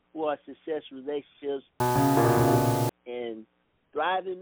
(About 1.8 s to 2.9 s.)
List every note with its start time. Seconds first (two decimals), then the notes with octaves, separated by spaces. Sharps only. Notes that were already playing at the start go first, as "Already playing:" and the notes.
Already playing: B2
1.96 C#3
2.17 A#2
2.25 B2
2.37 C#3
2.46 B2
2.53 A#2